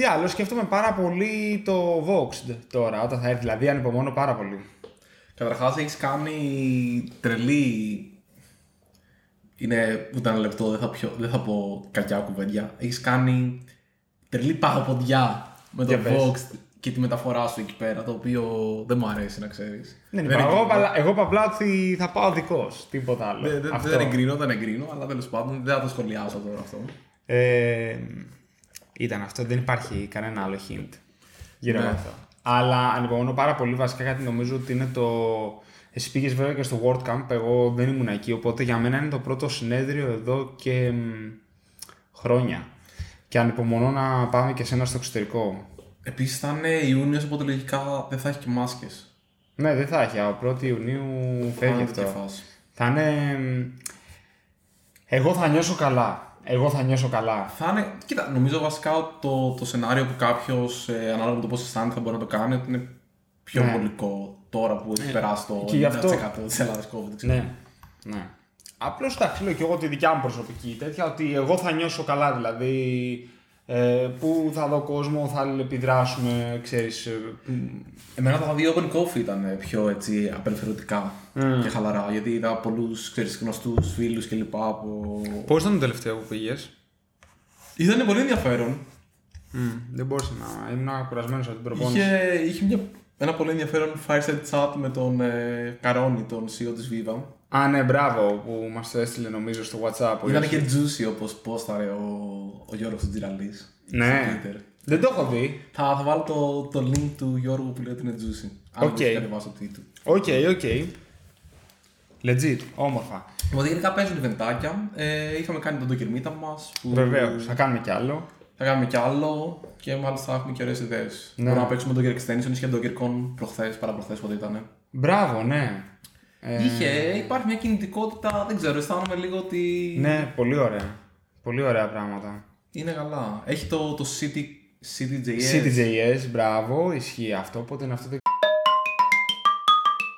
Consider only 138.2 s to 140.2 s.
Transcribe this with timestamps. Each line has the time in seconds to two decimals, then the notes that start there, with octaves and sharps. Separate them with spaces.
138.26 B5
138.43 D#5
138.66 C6
138.86 D#7
138.99 B5
139.12 C7
139.29 G7
139.45 D6
139.68 D#6
139.85 D6
140.00 E7